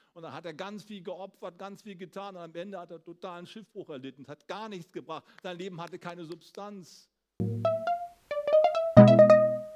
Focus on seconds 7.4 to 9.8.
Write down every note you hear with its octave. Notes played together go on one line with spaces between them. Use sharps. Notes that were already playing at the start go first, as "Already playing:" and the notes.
Already playing: A2 F#3 A#3
E5
F5
D5
D5
D#5
F5
E5
B2 G#3 B3 E4 D#5
E5
D#5
D#5